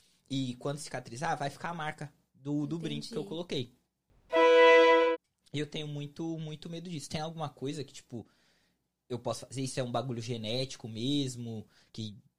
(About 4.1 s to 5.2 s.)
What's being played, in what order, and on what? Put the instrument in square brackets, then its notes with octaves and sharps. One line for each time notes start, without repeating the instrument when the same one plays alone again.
[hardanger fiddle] E4 B4 [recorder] E5